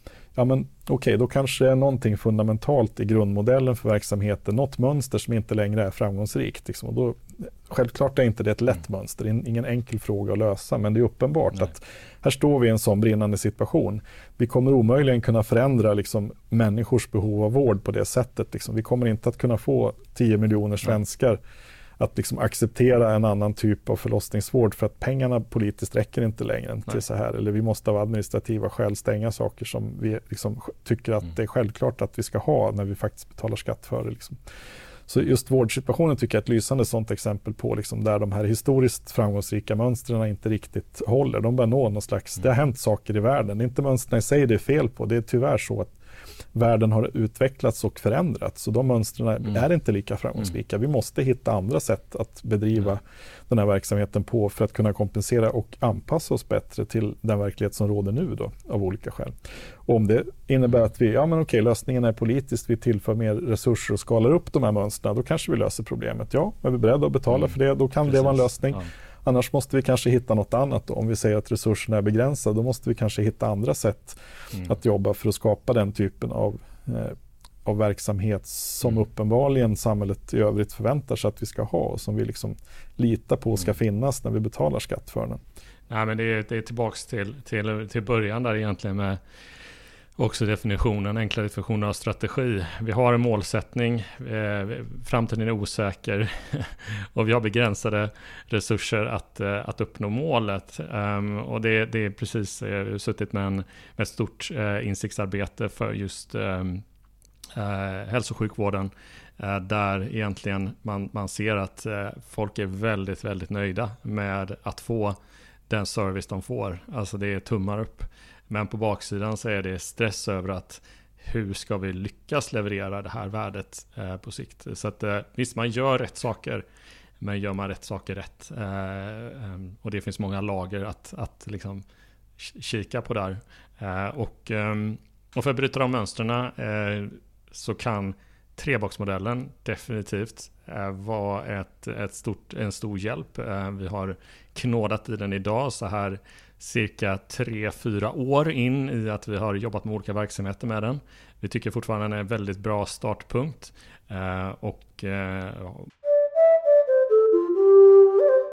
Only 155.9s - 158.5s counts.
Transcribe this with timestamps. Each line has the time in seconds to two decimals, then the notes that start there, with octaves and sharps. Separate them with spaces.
156.05 D5
156.34 E5
156.65 D5
156.87 C5
157.10 A4
157.32 F4
157.55 G4
158.19 D5
158.29 C5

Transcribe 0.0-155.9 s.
ja men okej, okay, då kanske det är någonting fundamentalt i grundmodellen för verksamheten, något mönster som inte längre är framgångsrikt. Liksom. Och då, självklart är inte det ett lätt mm. mönster, det är ingen enkel fråga att lösa, men det är uppenbart Nej. att här står vi i en sån brinnande situation. Vi kommer omöjligen kunna förändra liksom, människors behov av vård på det sättet. Liksom. Vi kommer inte att kunna få 10 miljoner svenskar Nej att liksom acceptera en annan typ av förlossningsvård för att pengarna politiskt räcker inte längre än till så här. Eller vi måste av administrativa skäl stänga saker som vi liksom tycker att mm. det är självklart att vi ska ha när vi faktiskt betalar skatt för det. Liksom. Så just vårdsituationen tycker jag är ett lysande sådant exempel på liksom där de här historiskt framgångsrika mönstren inte riktigt håller. De börjar nå någon slags, mm. det har hänt saker i världen. Det är inte mönstren i sig det är fel på, det är tyvärr så att världen har utvecklats och förändrats. Så de mönstren mm. är inte lika framgångsrika. Mm. Vi måste hitta andra sätt att bedriva mm. den här verksamheten på för att kunna kompensera och anpassa oss bättre till den verklighet som råder nu då, av olika skäl. Och om det innebär att vi, ja men okej, lösningen är politiskt, vi tillför mer resurser och skalar upp de här mönstren, då kanske vi löser problemet. Ja, är vi beredda att betala mm. för det, då kan Precis. det vara en lösning. Ja. Annars måste vi kanske hitta något annat. Då. Om vi säger att resurserna är begränsade, då måste vi kanske hitta andra sätt mm. att jobba för att skapa den typen av, eh, av verksamhet som mm. uppenbarligen samhället i övrigt förväntar sig att vi ska ha och som vi liksom litar på ska mm. finnas när vi betalar skatt för den. Nej, men det är, det är tillbaks till, till, till början där egentligen med också definitionen, enkla definitioner av strategi. Vi har en målsättning, eh, framtiden är osäker och vi har begränsade resurser att, eh, att uppnå målet. Um, och det, det, är precis, eh, jag har suttit med, en, med ett stort eh, insiktsarbete för just ehm, eh, hälso och sjukvården eh, där egentligen man, man ser att folk är väldigt, väldigt nöjda med att få den service de får. Alltså det är tummar upp. Men på baksidan så är det stress över att hur ska vi lyckas leverera det här värdet eh, på sikt. Så att eh, visst, man gör rätt saker, men gör man rätt saker rätt. Eh, ehm, och det finns många lager att, att liksom kika på där. Eh, och, ehm, och för att bryta de mönstren eh, så kan treboxmodellen definitivt eh, vara ett, ett stort, en stor hjälp. Vi har knådat i den idag så här cirka 3-4 år in i att vi har jobbat med olika verksamheter med den. Vi tycker fortfarande den är en väldigt bra startpunkt. Eh, och, eh,